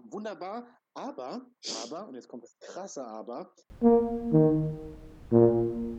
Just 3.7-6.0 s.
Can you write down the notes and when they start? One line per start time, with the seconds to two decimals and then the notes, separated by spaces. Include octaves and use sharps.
3.83 A#3
4.33 D#3
5.32 A#2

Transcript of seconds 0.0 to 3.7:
Wunderbar. Aber, aber, und jetzt kommt das krasse Aber,